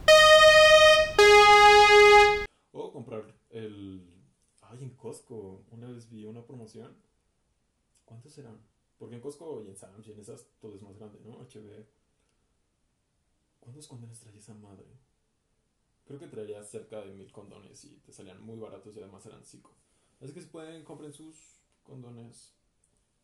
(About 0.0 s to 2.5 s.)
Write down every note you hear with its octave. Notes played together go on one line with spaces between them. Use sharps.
D#5
G#4